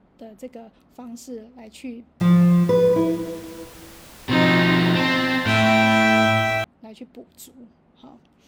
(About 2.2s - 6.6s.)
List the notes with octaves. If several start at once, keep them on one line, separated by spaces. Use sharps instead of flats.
F3
B4
E4
B2 F3 C4 D#4
C4 C5 A5
A2 E5 G5